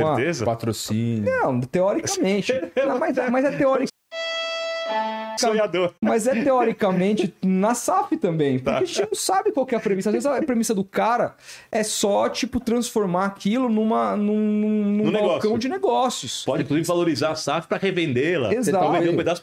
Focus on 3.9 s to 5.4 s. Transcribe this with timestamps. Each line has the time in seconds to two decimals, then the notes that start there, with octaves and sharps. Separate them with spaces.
4.14 E5
4.88 A3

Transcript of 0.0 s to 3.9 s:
Certeza? Patrocínio. Não, teoricamente. Não, mas, mas é teoricamente.